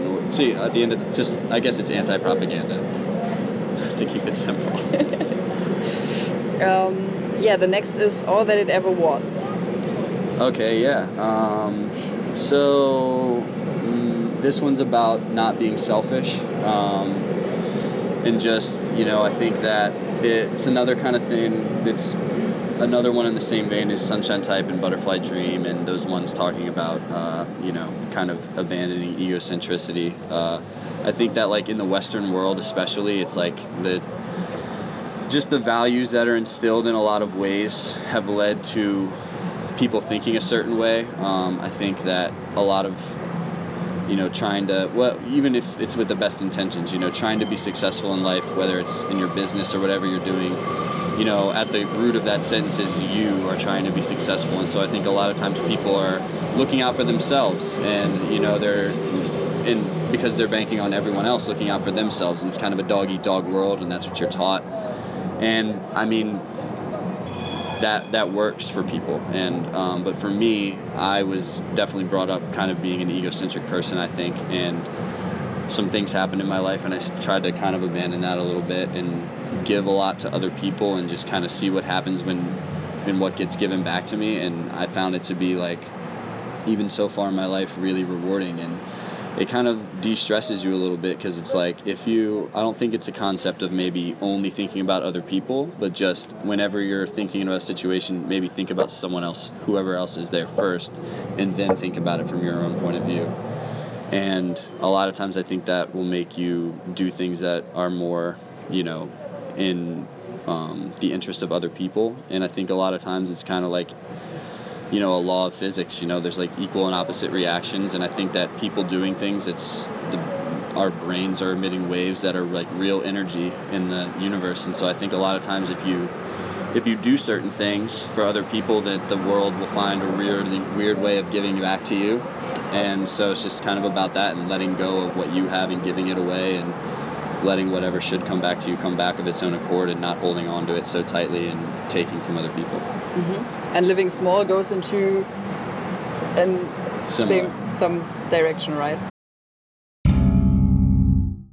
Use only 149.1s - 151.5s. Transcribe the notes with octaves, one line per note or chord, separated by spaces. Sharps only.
F#1 C2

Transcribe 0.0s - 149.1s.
And see, at the end of just, I guess it's anti-propaganda to keep it simple. um, yeah, the next is all that it ever was. Okay, yeah. Um, so mm, this one's about not being selfish. Um, and just, you know, I think that it's another kind of thing that's another one in the same vein is Sunshine Type and Butterfly Dream, and those ones talking about, uh, you know, kind of abandoning egocentricity. Uh, I think that, like, in the Western world, especially, it's like the just the values that are instilled in a lot of ways have led to people thinking a certain way. Um, I think that a lot of you know trying to well even if it's with the best intentions you know trying to be successful in life whether it's in your business or whatever you're doing you know, at the root of that sentence is you are trying to be successful. And so I think a lot of times people are looking out for themselves and, you know, they're, and because they're banking on everyone else looking out for themselves. And it's kind of a dog eat dog world, and that's what you're taught. And I mean, that that works for people. And um, but for me, I was definitely brought up kind of being an egocentric person. I think, and some things happened in my life, and I tried to kind of abandon that a little bit and give a lot to other people and just kind of see what happens when and what gets given back to me. And I found it to be like, even so far in my life, really rewarding and it kind of de-stresses you a little bit because it's like if you i don't think it's a concept of maybe only thinking about other people but just whenever you're thinking about a situation maybe think about someone else whoever else is there first and then think about it from your own point of view and a lot of times I think that will make you do things that are more, you know, in um, the interest of other people. And I think a lot of times it's kind of like, you know, a law of physics. You know, there's like equal and opposite reactions, and I think that people doing things, it's the, our brains are emitting waves that are like real energy in the universe. And so I think a lot of times if you if you do certain things for other people, that the world will find a weird weird way of giving back to you and so it's just kind of about that and letting go of what you have and giving it away and letting whatever should come back to you come back of its own accord and not holding on to it so tightly and taking from other people. Mm-hmm. And living small goes into and same some direction, right?